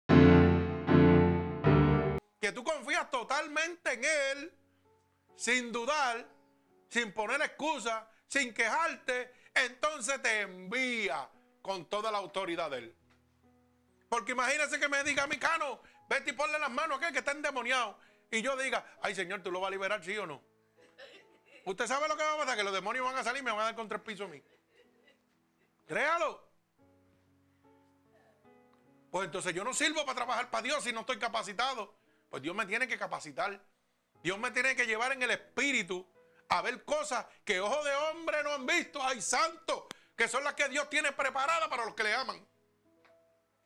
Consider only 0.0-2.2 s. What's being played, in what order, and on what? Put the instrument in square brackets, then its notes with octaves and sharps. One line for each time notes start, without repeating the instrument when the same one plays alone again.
[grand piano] F2 D3 F3 A3
F2 D3 F3 A3
D2 D3 G3 A#3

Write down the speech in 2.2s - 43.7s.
que tú confías totalmente en Él, sin dudar, sin poner excusas, sin quejarte, entonces te envía con toda la autoridad de Él. Porque imagínese que me diga mi cano, vete y ponle las manos a aquel que está endemoniado. Y yo diga, ay Señor, ¿tú lo vas a liberar, sí o no? Usted sabe lo que va a pasar, que los demonios van a salir y me van a dar contra el piso a mí. Créalo. Pues entonces yo no sirvo para trabajar para Dios si no estoy capacitado. Pues Dios me tiene que capacitar. Dios me tiene que llevar en el espíritu a ver cosas que ojos de hombre no han visto. Ay, santo, que son las que Dios tiene preparadas para los que le aman.